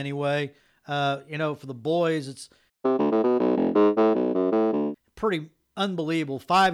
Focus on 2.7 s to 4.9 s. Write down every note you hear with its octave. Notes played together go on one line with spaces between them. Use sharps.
C3
D2
A2
B2
B1
F1
G#2
A2
B1
F#2
A2
D2